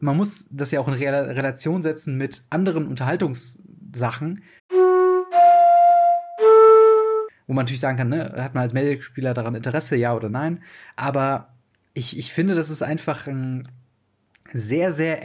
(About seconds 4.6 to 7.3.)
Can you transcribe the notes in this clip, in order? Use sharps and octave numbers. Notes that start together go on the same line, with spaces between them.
F#4
F5
A4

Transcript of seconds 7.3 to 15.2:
wo man natürlich sagen kann, ne, hat man als Medic-Spieler daran Interesse, ja oder nein. Aber ich, ich finde, das ist einfach ein sehr, sehr